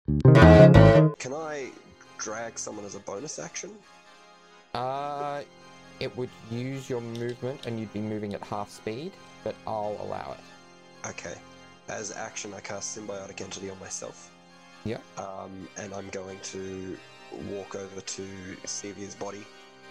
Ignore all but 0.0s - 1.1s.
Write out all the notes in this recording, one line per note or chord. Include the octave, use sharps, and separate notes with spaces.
D2
C3 D#3
A2
E2 G#2
C#3 F3
G#1 A2
D#3